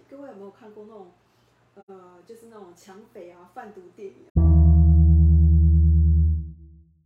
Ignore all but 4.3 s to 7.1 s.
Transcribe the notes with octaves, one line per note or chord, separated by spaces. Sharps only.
D#2 E3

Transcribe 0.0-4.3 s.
各位有没有看过那种呃，就是那种抢匪啊、贩毒电影？